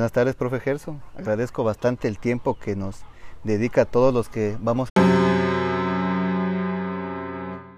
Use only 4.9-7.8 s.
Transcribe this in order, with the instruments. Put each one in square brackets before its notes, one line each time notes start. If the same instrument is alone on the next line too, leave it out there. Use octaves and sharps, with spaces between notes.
[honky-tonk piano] F#2 C3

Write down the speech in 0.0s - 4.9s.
Buenas tardes, profe Gerson. Agradezco bastante el tiempo que nos dedica a todos los que vamos